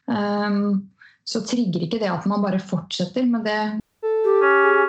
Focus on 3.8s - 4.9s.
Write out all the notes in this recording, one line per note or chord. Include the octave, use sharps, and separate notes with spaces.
A4
G4
C#4
G#4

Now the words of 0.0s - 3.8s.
Um, så trigger ikke det at man bare fortsetter. Men det